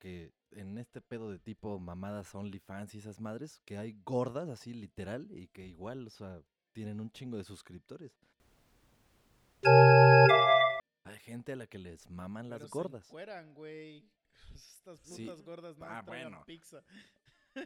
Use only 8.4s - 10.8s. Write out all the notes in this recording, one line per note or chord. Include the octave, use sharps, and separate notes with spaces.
C3 A#4 C#5 G#5 A5 G#6
E5 F5 D6